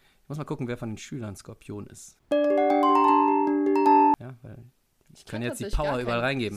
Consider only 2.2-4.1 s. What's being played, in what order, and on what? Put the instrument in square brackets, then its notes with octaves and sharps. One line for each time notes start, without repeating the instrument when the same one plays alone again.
[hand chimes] D4 D5
D5
G4
F#5
D4 G5
C6
G4
A#5
A5
D4 A#5
G4
D4
G4
A#5
D4 A5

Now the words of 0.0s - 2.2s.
Ich muss mal gucken, wer von den Schülern Skorpion ist.